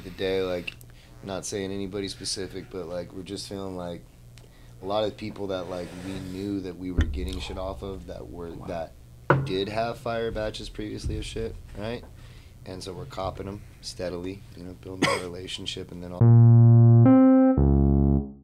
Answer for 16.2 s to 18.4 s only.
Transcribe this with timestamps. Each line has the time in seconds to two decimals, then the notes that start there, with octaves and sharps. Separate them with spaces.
16.21 A#2
17.05 C4
17.57 C#2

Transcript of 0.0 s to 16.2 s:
the day, like not saying anybody specific, but like we're just feeling like a lot of people that like we knew that we were getting shit off of that were that did have fire batches previously of shit, right? And so we're copping them steadily, you know, building a relationship, and then all